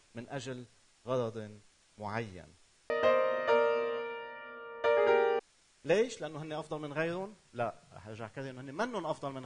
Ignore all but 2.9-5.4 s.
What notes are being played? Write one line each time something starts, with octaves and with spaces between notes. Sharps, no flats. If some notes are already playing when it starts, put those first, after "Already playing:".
Already playing: A#4 D5 D#5
C5 D#5
A#4 D5
A#4 D5
G#4
G4 A#4